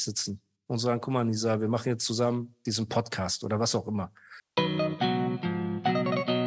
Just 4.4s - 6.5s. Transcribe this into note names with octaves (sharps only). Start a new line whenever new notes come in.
F#2 D#3 F#3 B4
D#5
C#2 B2 F#3 F#5
G#2 F3
C#2 B2 F#3 F#5
D#5
C#5
D#5
C#5
B2 F#3 D#5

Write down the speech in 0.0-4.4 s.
sitzen und sagen, guck mal, Nisa, wir machen jetzt zusammen diesen Podcast oder was auch immer.